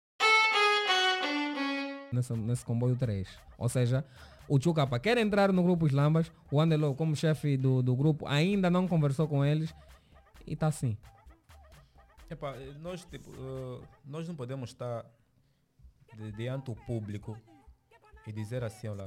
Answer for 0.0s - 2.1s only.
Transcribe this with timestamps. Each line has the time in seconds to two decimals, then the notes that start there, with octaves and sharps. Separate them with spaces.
0.20 A4
0.53 G#4
0.87 F#4
1.22 D4
1.55 C#4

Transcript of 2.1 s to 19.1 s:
nesse, nesse comboio 3. Ou seja, o Chucapa quer entrar no grupo Islambas, o Andelo, como chefe do, do grupo, ainda não conversou com eles e está assim. Epá, nós, tipo, eh, nós não podemos estar de, diante do público e dizer assim, olha,